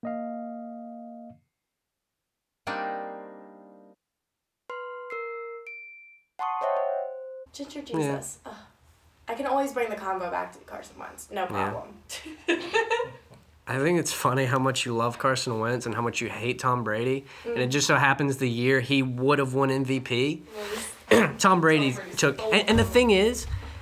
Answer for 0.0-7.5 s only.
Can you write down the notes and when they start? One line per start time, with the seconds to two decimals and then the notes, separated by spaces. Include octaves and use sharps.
0.03 A#3 D#5 F5
2.67 G3 A#3 C4 D4 D#4
4.70 B4 C6 F6
5.10 A#4 E6 C7
5.67 D7
6.39 F#5 A5 C6 C#6 D#6
6.61 C5 C#5 D#5 E5 F#5 G5
6.77 C5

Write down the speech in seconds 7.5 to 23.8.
Ginger Jesus. Ugh. I can always bring the combo back to Carson Wentz. No problem. I think it's funny how much you love Carson Wentz and how much you hate Tom Brady. And it just so happens the year he would have won MVP, Tom Brady took. And, and the thing is,